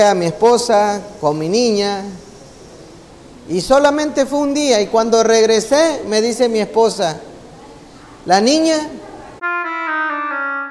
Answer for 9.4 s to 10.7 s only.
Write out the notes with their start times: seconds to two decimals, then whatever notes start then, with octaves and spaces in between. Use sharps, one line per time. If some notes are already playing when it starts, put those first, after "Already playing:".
9.42 F4
9.64 E4
9.87 D#4
10.09 D4
10.32 C#4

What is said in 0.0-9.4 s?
a mi esposa con mi niña, y solamente fue un día, y cuando regresé me dice mi esposa, la niña